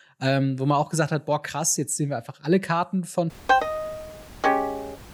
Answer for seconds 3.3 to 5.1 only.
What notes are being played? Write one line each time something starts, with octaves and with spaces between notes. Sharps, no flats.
C5 G5
D#5
G#3 C#4 G4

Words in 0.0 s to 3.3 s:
Ähm, wo man auch gesagt hat, boah, krass, jetzt sehen wir einfach alle Karten von,